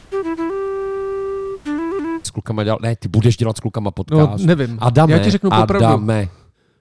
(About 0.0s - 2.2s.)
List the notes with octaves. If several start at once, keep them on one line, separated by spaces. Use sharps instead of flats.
G4
E4
E4
G4
D4
E4
G4
D4
E4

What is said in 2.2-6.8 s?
s klukama dělal, ne, ty budeš dělat s klukama podcast. No, nevím. Adame, Já ti řeknu popravdu. Adame,